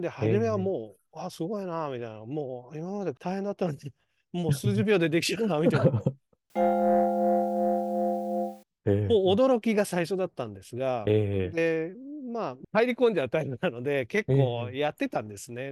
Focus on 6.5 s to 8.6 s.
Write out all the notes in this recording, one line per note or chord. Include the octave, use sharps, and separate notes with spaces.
G#3 F4 C5 F5 G5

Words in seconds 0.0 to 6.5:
で、ー、初めはえもう、あ、すごいな、みたいな。もう、今まで大変だったのに、もう数十秒でできちゃうな、みたいな。